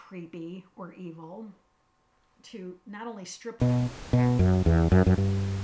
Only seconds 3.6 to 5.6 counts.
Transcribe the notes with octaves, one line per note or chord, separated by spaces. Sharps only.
B2
B2
F#2
E2
F#2
F#2
G2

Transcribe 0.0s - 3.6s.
creepy or evil to not only strip